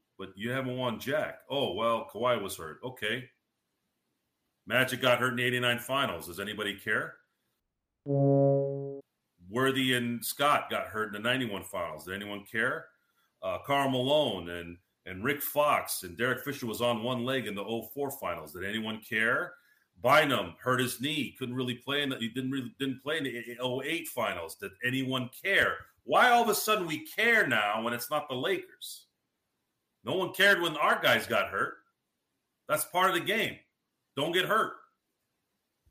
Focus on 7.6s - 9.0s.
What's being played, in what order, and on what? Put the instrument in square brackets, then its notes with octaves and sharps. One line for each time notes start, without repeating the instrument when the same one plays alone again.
[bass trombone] C#3